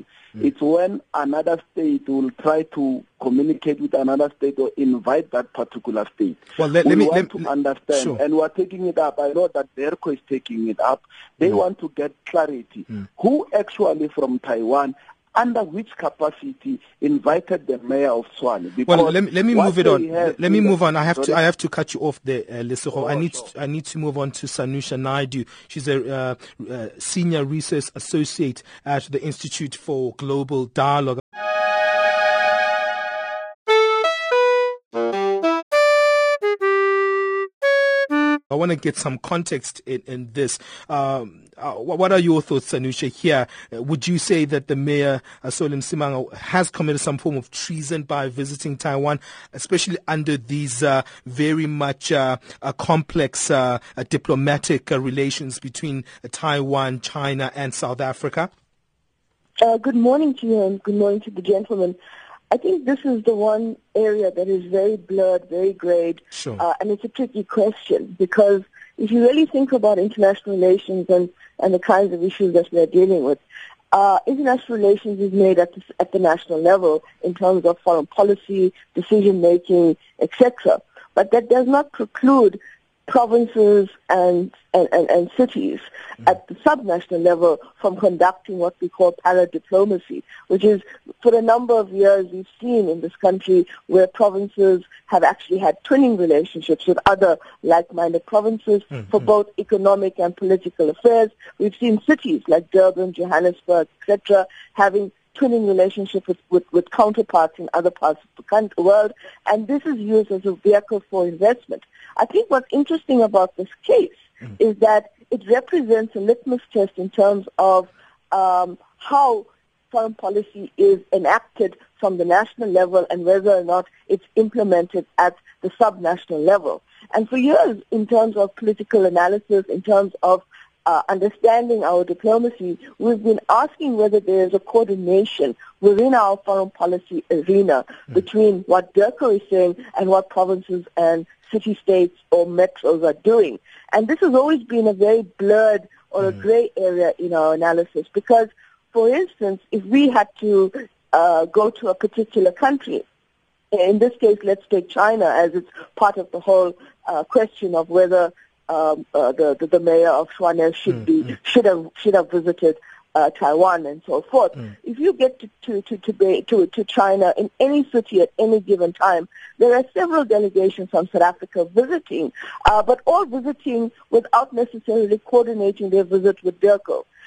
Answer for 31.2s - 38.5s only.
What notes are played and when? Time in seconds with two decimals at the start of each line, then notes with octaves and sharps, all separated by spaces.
31.38 D#5 F#5 G#5
33.68 A4
34.04 E5
34.32 B4
34.94 A#2
35.13 G3
35.43 E4
35.72 D5
36.42 G#4
36.61 G4
37.62 C#5
38.10 D4